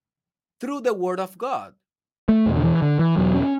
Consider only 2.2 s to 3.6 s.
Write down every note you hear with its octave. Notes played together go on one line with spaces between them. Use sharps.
A3
E2 B2
D3
E3
D3
E3
E2 B2 F#3
C#4